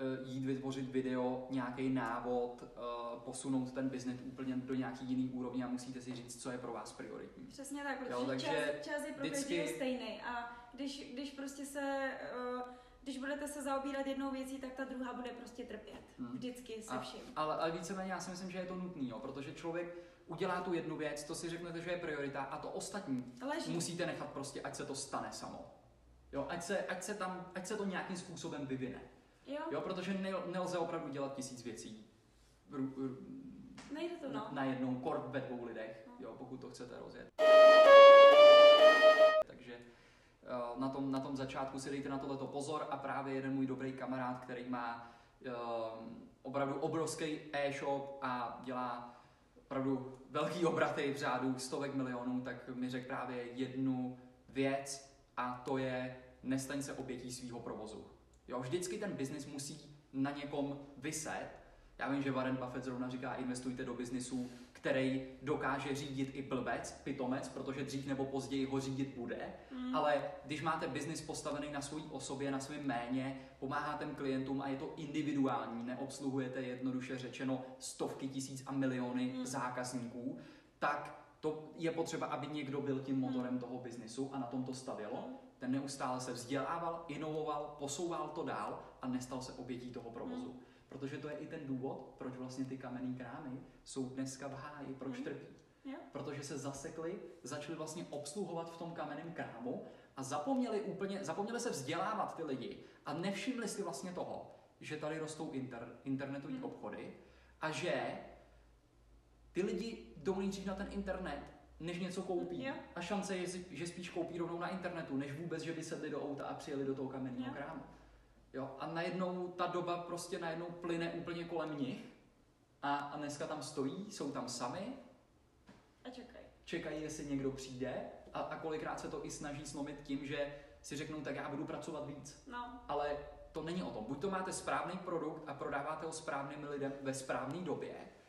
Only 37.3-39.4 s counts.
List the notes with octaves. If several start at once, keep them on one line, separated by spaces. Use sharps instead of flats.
D#5
C#5
D5
D#5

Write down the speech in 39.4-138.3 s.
Takže uh, na tom, na tom začátku si dejte na tohleto pozor a právě jeden můj dobrý kamarád, který má uh, opravdu obrovský e-shop a dělá opravdu velký obraty v řádu stovek milionů, tak mi řekl právě jednu věc a to je nestaň se obětí svého provozu. Jo, vždycky ten biznis musí na někom vyset. Já vím, že Warren Buffett zrovna říká, investujte do biznisu, který dokáže řídit i blbec, pitomec, protože dřív nebo později ho řídit bude. Mm. Ale když máte biznis postavený na své osobě, na svém méně, pomáháte klientům a je to individuální, neobsluhujete jednoduše řečeno stovky tisíc a miliony Mm. zákazníků, tak to je potřeba, aby někdo byl tím motorem toho biznisu a na tom to stavělo. Ten neustále se vzdělával, inovoval, posouval to dál a nestal se obětí toho provozu. Hmm. Protože to je i ten důvod, proč vlastně ty kamenné krámy jsou dneska v háji, proč hmm. trpí. Jo. Protože se zasekli, začali vlastně obsluhovat v tom kamenném krámu a zapomněli úplně, zapomněli se vzdělávat ty lidi a nevšimli si vlastně toho, že tady rostou inter, internetové hmm. obchody a že ty lidi jdou nejdřív na ten internet, než něco koupí. Jo. A šance je, že spíš koupí rovnou na internetu, než vůbec, že by sedli do auta a přijeli do toho kamenného Jo. krámu. Jo, a najednou ta doba prostě najednou plyne úplně kolem nich a, a dneska tam stojí, jsou tam sami, A čekaj. čekají, jestli někdo přijde a, a kolikrát se to i snaží slomit tím, že si řeknou, tak já budu pracovat víc. No, Ale to není o tom. Buď to máte správný produkt a prodáváte ho správným lidem ve správné době,